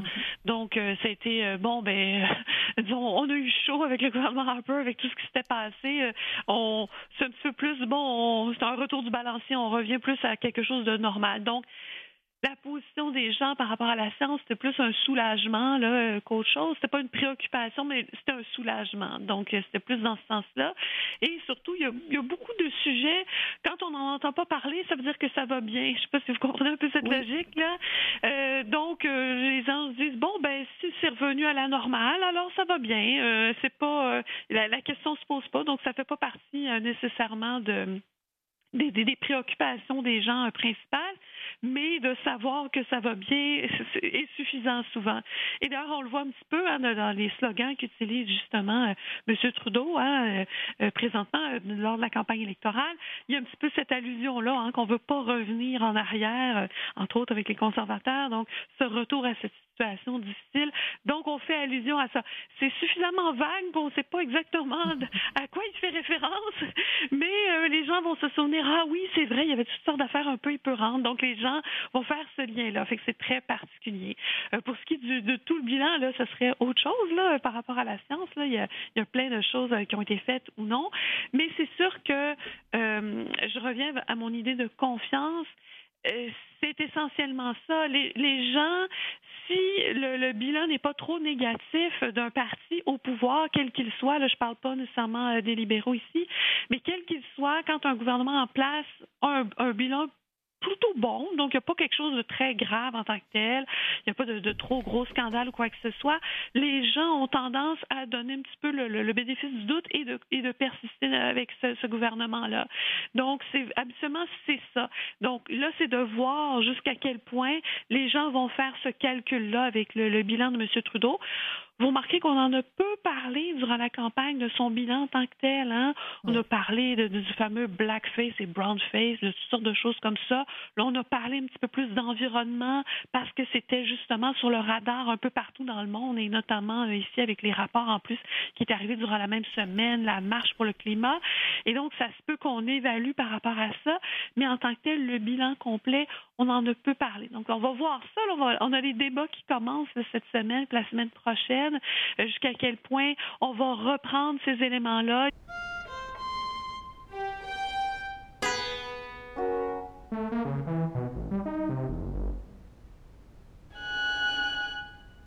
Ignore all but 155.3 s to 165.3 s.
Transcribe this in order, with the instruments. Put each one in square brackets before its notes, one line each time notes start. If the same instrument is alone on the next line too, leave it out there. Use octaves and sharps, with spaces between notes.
[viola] F5
C5
C6
[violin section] G4
G5
[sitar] B3 [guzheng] G#4 B4
[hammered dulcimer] C#4 F#4 [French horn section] A#4
[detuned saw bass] A3
A#3
C#3
E3
B2
A1
G3
D#4
C3
E1
F#1
G1
[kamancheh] G#5 F#6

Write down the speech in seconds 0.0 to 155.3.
Mm-hmm. Donc euh, ça a été euh, bon, ben disons, on a eu chaud avec le gouvernement Harper, avec tout ce qui s'était passé. Euh, on c'est un petit peu plus bon, c'est un retour du balancier, on revient plus à quelque chose de normal. Donc la position des gens par rapport à la science, c'était plus un soulagement là euh, qu'autre chose. C'était pas une préoccupation, mais c'était un soulagement. Donc, euh, c'était plus dans ce sens-là. Et surtout, il y, a, il y, a, beaucoup de sujets. Quand on n'en entend pas parler, ça veut dire que ça va bien. Je sais pas si vous comprenez un peu cette logique là. Euh, donc, euh, les gens se disent bon ben si c'est revenu à la normale, alors ça va bien. c'est pas la, la, question se pose pas, donc ça fait pas partie nécessairement de des, des, des, préoccupations des gens principales, mais de savoir que ça va bien est suffisant souvent. Et d'ailleurs, on le voit un petit peu hein, dans les slogans qu'utilise justement euh, M. Trudeau hein, euh, euh, présentement lors de la campagne électorale. Il y a un petit peu cette allusion-là hein, qu'on veut pas revenir en arrière, entre autres avec les conservateurs. Donc, ce retour à cette situation difficile. Donc, on fait allusion à ça. C'est suffisamment vague qu'on ne sait pas exactement à quoi il fait référence, mais euh, les gens vont se souvenir, ah oui, c'est vrai, il y avait toutes sortes d'affaires un peu épeurantes. Donc, les gens vont faire ce lien-là. Fait que c'est très particulier. Euh, pour ce qui est de tout le bilan, là, ce serait autre chose là, par rapport à la science. Là. Il, y a, il y a plein de choses euh, qui ont été faites ou non. Mais c'est sûr que je reviens à mon idée de confiance c'est essentiellement ça. Les, gens si le, bilan n'est pas trop négatif d'un parti au pouvoir, quel qu'il soit, là, je parle pas nécessairement euh, des libéraux ici, mais quel qu'il soit, quand un gouvernement en place a un bilan plutôt bon. Donc, il n'y a pas quelque chose de très grave en tant que tel. Il n'y a pas de, trop gros scandale ou quoi que ce soit. Les gens ont tendance à donner un petit peu le, bénéfice du doute et de, et de persister avec ce, gouvernement-là. Donc, c'est habituellement, c'est ça. Donc, là, c'est de voir jusqu'à quel point les gens vont faire ce calcul-là avec le, le bilan de M. Trudeau. Vous remarquez qu'on en a peu parlé durant la campagne de son bilan en tant que tel. Hein? On a parlé de, du fameux blackface et brownface, de toutes sortes de choses comme ça. Là, on a parlé un petit peu plus d'environnement parce que c'était justement sur le radar un peu partout dans le monde et notamment euh, ici avec les rapports en plus qui est arrivé durant la même semaine, la marche pour le climat. Et donc, ça se peut qu'on évalue par rapport à ça, mais en tant que tel, le bilan complet, on en a peu parlé. Donc, on va voir ça. on, a les débats qui commencent cette semaine, la semaine prochaine, euh, jusqu'à quel point on va reprendre ces éléments-là.